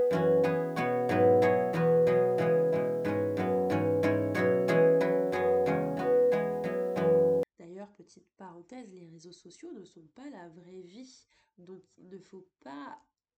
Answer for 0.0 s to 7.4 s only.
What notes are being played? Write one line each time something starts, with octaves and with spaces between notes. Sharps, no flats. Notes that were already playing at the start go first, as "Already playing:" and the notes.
Already playing: B3 G#4 B4
F#2 E3 C#4 F#4
E3 B3 G#4 B4
B2 B3 F#4 C#5
G#2 F#3 B3 E4 B4
F#3 E4 G#4 C#5
E2 E3 B3 F#4 B4
B2 F#3 B3 G#4
C#3 E3 G#3 B3 G#4
B2 G#3 E4
G#2 G#3 C#4 G#4 B4
F#2 F#3 B3 E4
G#2 E3 C#4
G#2 G#3 C#4 E4 C#5
B2 F#3 E4 C#5
E3 G#3 C#4 G#4
F#3 E4 B4
F#2 F#3 B3 G#4
E2 C#3 G#3 C#4
E3 B3 F#4 B4
E3 G#3 B3 G#4
F#3 B3 E4
F#2 E3 G#3 B3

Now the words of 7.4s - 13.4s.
D'ailleurs, petite parenthèse, les réseaux sociaux ne sont pas la vraie vie. Donc il ne faut pas